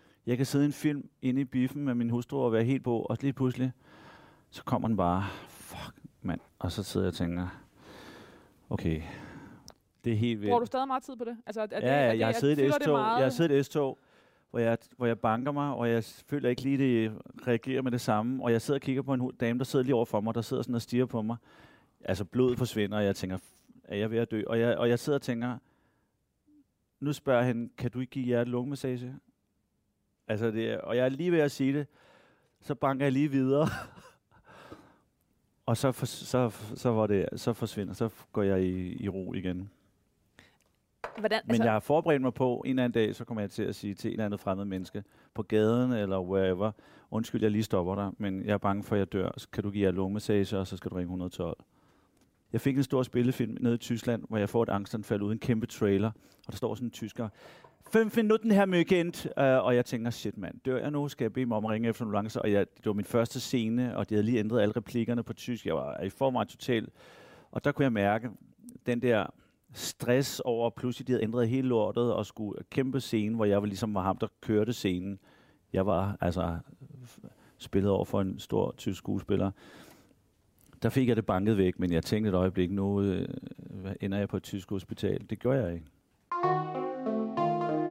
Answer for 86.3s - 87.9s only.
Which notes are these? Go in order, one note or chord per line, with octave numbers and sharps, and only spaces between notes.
F4
D#3 F#4
C4
A3
D#3 F4
F4
D#3